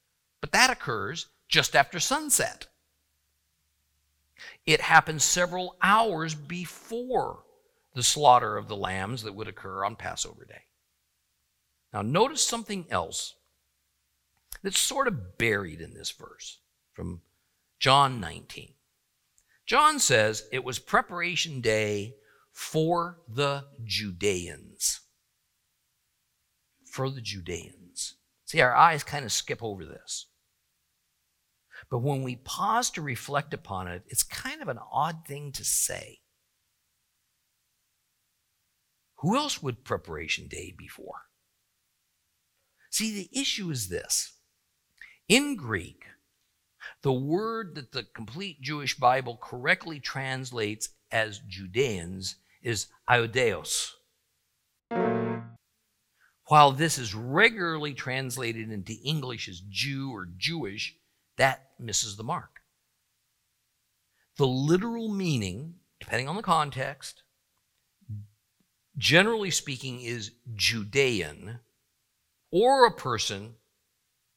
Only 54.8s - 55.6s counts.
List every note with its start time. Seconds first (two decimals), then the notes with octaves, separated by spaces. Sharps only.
54.91 A#3
54.95 F#3
55.00 A3
55.04 A#2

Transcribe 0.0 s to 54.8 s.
But that occurs just after sunset. It happens several hours before the slaughter of the lambs that would occur on Passover day. Now, notice something else that's sort of buried in this verse from John 19. John says it was preparation day for the Judeans. For the Judeans. See, our eyes kind of skip over this. But when we pause to reflect upon it, it's kind of an odd thing to say. Who else would preparation day be for? See, the issue is this. In Greek, the word that the complete Jewish Bible correctly translates as Judeans is Ioudaios.